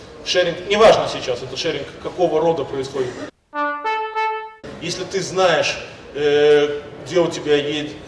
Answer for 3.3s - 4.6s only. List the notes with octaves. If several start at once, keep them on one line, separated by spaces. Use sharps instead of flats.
D4
A4
A4